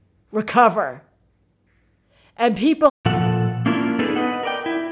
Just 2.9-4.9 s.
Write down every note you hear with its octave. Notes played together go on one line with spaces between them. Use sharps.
A#2 F3 A4 F#5
A#3 C#4 D4 E4 F4 A#4
B3 D4 D#4 G#4 A4 B4
B4 D#5 F#5
A#4 D5 G5
E4